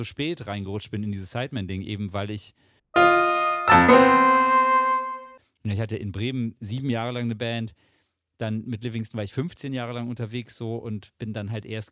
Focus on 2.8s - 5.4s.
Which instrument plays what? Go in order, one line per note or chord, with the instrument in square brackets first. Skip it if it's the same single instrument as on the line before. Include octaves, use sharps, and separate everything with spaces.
[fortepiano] F4 [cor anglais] D#5
[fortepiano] F2 A5 E6
[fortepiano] B3 C4 [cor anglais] C5